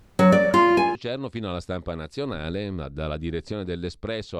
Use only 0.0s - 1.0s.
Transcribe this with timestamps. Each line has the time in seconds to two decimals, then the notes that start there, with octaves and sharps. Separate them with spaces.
0.19 F#3
0.32 D5
0.54 F4
0.77 G#5